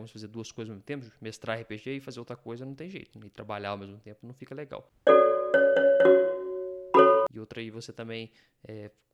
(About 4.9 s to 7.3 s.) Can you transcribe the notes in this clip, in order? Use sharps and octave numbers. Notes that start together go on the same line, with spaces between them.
F#4 A4 C#5 D5
C#5
C#5
C#5
F#4
F#4 A4 C#5 B5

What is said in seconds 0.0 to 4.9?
como fazer duas coisas ao mesmo tempo, mestrar RPG e fazer outra coisa não tem jeito, e trabalhar ao mesmo tempo não fica legal.